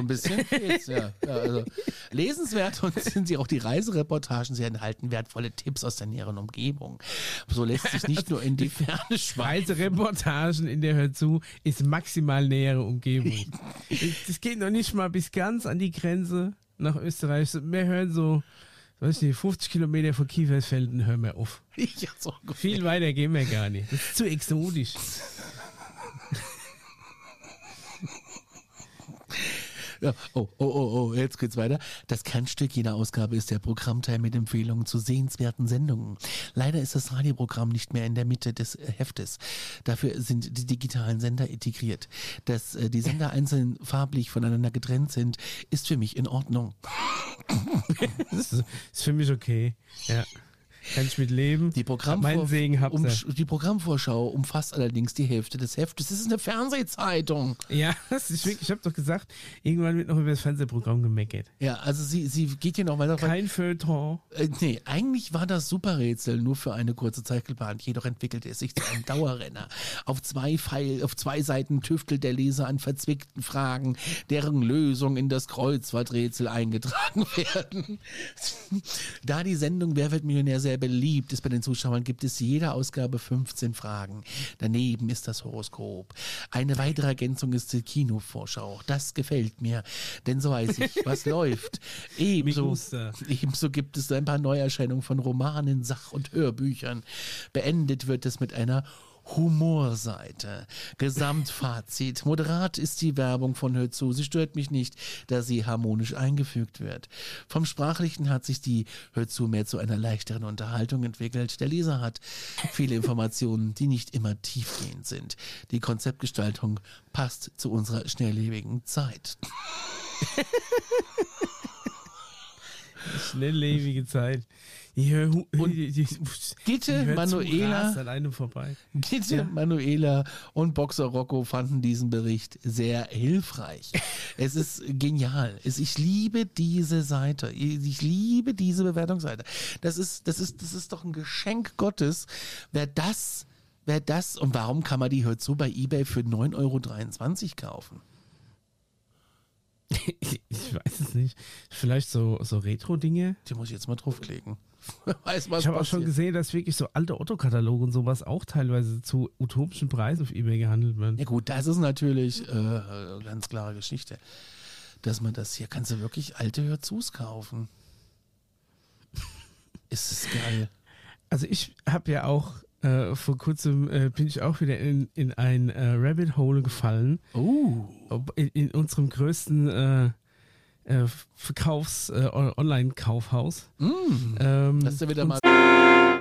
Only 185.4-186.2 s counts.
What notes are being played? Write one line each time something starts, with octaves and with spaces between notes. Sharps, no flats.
F#2 C3 F4